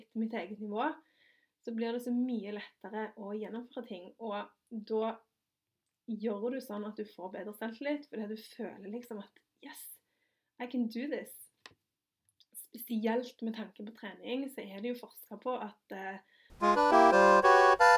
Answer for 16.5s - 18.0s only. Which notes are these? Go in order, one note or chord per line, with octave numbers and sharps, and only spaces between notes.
G#3 F4
D4 B4
A#3 E4 G4
G3 F4 C5
F#4 G4 B4 C#5
B4 F5 A5